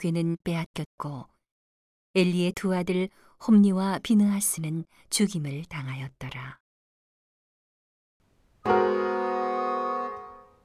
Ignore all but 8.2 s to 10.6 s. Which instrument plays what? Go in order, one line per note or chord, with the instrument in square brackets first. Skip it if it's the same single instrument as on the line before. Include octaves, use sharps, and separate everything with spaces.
[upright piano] G#3 A#4 [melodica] B3 [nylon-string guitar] F#4 [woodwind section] C5 C#6 D#6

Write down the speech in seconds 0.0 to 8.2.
괴는 빼앗겼고 엘리의 두 아들 홈니와 비느하스는 죽임을 당하였더라.